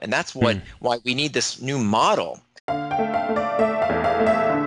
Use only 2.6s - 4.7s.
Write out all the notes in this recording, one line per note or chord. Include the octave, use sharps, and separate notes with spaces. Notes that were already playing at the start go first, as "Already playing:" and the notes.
D3 F5
G5
A3
F5
A3
D5
A3 E5
F5
E2
F5
A3
E5
D3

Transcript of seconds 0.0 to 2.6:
And that's what hmm. why we need this new model